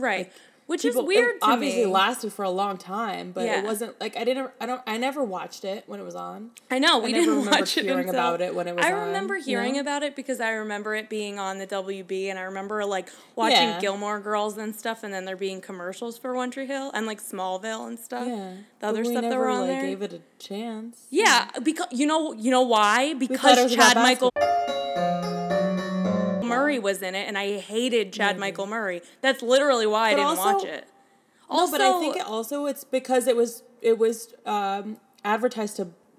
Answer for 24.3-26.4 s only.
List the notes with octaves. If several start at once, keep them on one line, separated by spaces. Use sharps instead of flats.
D5
G#4 F5
C#4
F3
G#4
F#3 D5
F#3
G#2